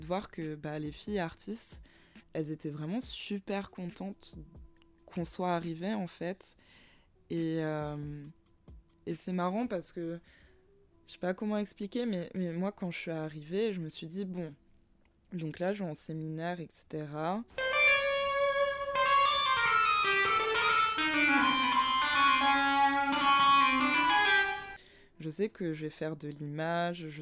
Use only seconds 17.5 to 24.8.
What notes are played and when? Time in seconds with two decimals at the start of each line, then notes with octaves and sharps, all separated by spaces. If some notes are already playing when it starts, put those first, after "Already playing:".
17.58 C5
17.73 D5
17.87 C#5
18.95 C5
19.06 C#5
19.25 D5
19.46 C5
19.57 A#4
19.65 A4
19.85 G#4
20.05 G4
20.25 A4
20.40 A4
20.55 A#4
20.62 G#4
20.68 A4
20.98 D#4
21.14 D4
21.28 C#4
21.37 B3
21.43 C4
21.63 B3
21.72 C4
22.02 D4
22.15 C#4
22.28 C4
22.41 C#4
23.12 D4
23.21 C#4
23.40 C#4
23.60 C4
23.81 D4
23.94 E4
24.10 G#4
24.25 G4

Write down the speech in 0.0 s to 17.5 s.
de voir que bah, les filles artistes, elles étaient vraiment super contentes qu'on soit arrivé en fait. Et, euh, et c'est marrant parce que je sais pas comment expliquer, mais, mais moi, quand je suis arrivée, je me suis dit, bon, donc là, je vais en séminaire, etc.